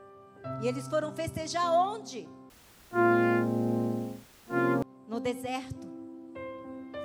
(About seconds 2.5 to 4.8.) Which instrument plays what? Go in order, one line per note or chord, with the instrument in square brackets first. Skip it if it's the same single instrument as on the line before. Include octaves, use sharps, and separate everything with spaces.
[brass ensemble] A#2 G#3 C4 F4
C3 F3 A#3 C#4 F4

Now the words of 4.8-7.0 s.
No deserto.